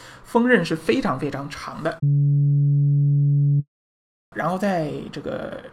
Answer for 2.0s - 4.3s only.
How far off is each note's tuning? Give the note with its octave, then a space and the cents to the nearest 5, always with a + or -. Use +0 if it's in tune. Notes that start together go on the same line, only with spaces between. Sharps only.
D3 -45